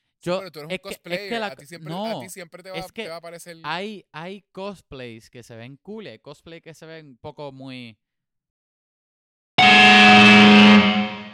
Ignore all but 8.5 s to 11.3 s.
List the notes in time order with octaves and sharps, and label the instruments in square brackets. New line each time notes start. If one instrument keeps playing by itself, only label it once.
[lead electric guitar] G#3 F#5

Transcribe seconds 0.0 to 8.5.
Sí, pero tú eres es un que- es cosplayer. que la- a, ti siempre, no, a ti siempre te va, es que te va a parecer. hay, hay cosplays que se ven cool hay cosplays que se ven un poco muy